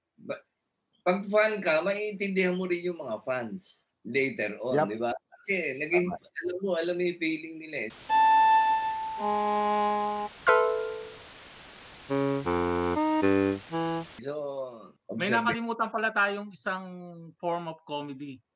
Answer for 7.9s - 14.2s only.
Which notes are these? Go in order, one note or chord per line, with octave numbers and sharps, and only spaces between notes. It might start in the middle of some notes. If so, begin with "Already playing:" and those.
A5
G#3
A4 B4 E5 C6 F6
C#3
F2
D#4
G2
E3